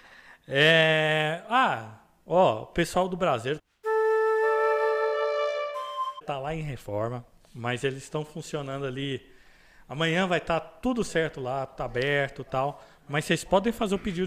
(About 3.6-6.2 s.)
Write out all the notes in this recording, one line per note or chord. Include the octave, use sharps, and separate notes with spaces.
A4
D5
C6